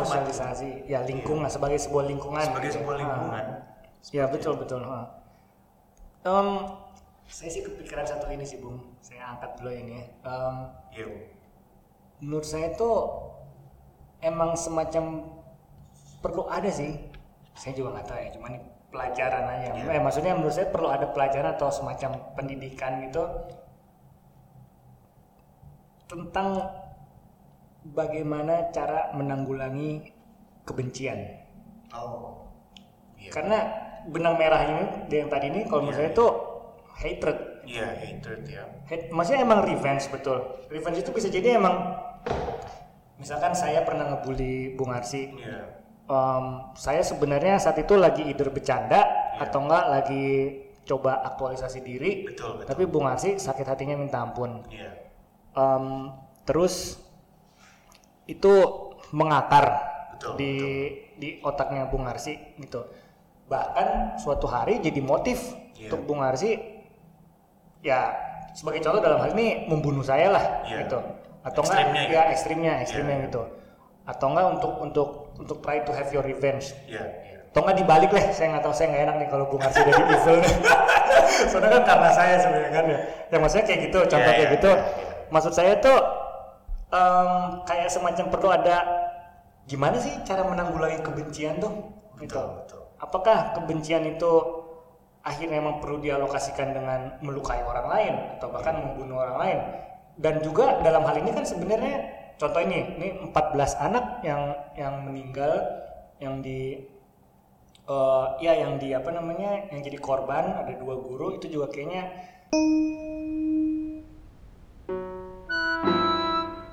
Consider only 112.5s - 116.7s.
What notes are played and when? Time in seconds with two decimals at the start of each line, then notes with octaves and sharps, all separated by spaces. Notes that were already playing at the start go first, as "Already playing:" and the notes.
112.53 D#4
114.89 F#3
115.49 E4 F#6
115.83 G2 F3 E6